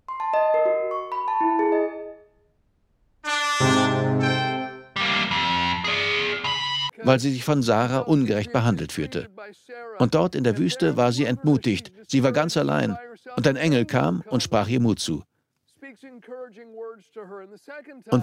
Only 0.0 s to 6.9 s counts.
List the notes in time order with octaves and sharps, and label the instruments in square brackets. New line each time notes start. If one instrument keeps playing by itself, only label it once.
[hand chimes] C6
A5
D#5
A#4
F#4
C#6
B5
A5
E4
G#4
D#5
[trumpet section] D4
[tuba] G#2 [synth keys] C3
[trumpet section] A4 C5 G5
[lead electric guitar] G3 A#3
F2
G#4 D5
C#3 B5